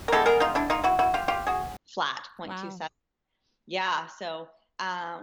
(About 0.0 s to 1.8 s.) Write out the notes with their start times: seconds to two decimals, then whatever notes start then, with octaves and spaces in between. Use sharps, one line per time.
0.08 A#4
0.12 E3 G#3 B3 G4 A4
0.26 G#4 A#4
0.40 D#4 F4
0.55 D4 E4
0.70 D#4 F4
0.84 E4 F#4
0.99 E4 F#4
1.14 F4 G4
1.28 F4 G4
1.47 F#4 G#4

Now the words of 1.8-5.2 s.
flat, 0.27. Wow. Yeah, so uh,